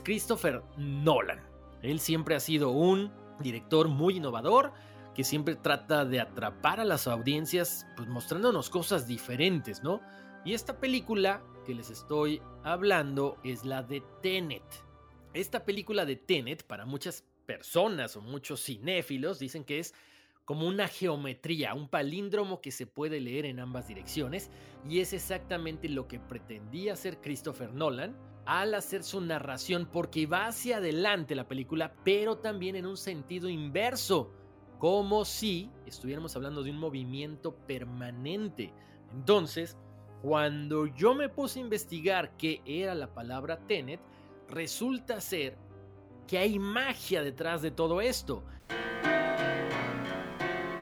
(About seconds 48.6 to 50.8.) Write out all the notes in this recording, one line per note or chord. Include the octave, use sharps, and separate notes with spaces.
A2 F3 A#3
E3 A3 C4 D#4 F#4
C#3 F3 A#3 C#4
B2 F#3 A3 C#4
E2 B2 F#3
C3 F3 A3 C#4 F#4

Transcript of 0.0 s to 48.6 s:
Christopher Nolan. Él siempre ha sido un director muy innovador que siempre trata de atrapar a las audiencias, pues mostrándonos cosas diferentes, ¿no? Y esta película que les estoy hablando es la de Tenet. Esta película de Tenet, para muchas personas o muchos cinéfilos, dicen que es como una geometría, un palíndromo que se puede leer en ambas direcciones, y es exactamente lo que pretendía hacer Christopher Nolan al hacer su narración, porque va hacia adelante la película, pero también en un sentido inverso como si estuviéramos hablando de un movimiento permanente. Entonces, cuando yo me puse a investigar qué era la palabra Tenet, resulta ser que hay magia detrás de todo esto